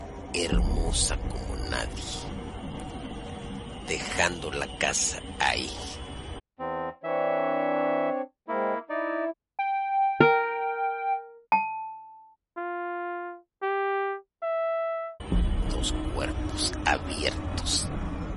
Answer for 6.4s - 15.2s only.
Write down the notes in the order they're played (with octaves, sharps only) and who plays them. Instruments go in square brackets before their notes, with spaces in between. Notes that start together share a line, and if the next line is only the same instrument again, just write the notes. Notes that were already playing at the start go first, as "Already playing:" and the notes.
[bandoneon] E2 C4
[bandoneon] E3 E5 [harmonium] C4 D4 C#5
[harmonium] G#3 C4 [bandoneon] A#3 E4
[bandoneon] D#4 D5 [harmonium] E4
[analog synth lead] G5
[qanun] A#4
[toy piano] A5
[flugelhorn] F4
G4
E5